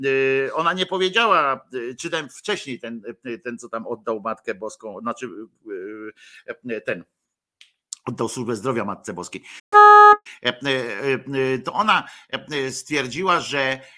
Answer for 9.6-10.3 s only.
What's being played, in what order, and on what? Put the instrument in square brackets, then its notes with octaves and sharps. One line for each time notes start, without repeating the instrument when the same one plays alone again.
[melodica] G#4